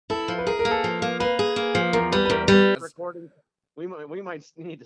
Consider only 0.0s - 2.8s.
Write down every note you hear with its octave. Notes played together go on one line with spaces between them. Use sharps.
E4 A4
F3
B4
G#4 A#4
A#4
A#3
A4
F3
A#3
A#3 B4
G#4
A#3
F3
E2 A#4
G3 B4
B4
E2 A#4
G3 B4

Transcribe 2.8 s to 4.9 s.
ass. recording. We might we might need to